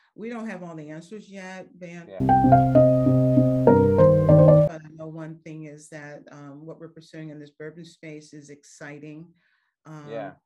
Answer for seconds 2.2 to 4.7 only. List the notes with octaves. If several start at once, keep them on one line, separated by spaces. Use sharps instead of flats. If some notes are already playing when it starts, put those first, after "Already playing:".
Already playing: C2
G5
C3
F5
C3 D#5
C3
C3
G2 A#4
D#3 C5
D#3 D5
C5
D5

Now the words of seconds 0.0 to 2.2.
we don't have all the answers yet, Van, yeah.